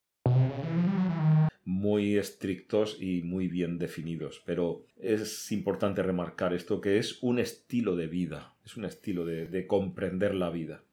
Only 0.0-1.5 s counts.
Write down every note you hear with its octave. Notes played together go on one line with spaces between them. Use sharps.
B2
C3
C#3
E3
F3
G3
F#3
E3
D#3